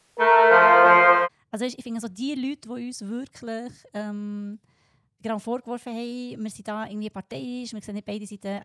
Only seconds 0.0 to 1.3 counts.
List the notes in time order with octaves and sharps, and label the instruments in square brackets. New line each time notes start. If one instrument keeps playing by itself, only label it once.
[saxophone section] A3 [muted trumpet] A#4
[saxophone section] F3 [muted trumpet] C5
[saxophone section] F3 [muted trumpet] C5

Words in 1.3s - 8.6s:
Also ich finde so die Leute, die uns wirklich ähm, genau vorgeworfen haben, wir sind da irgendwie parteiisch, wir sehen nicht beide Seiten.